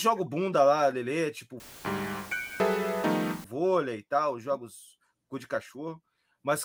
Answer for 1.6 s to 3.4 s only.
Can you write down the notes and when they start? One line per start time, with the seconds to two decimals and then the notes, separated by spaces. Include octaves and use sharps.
1.84 D2 G#2 G3
2.31 F#6 G6 C#7 D7
2.60 F#3 G3 G#4 A4 B4 E5
3.04 D#3 F3 G3 A3 B3 D#4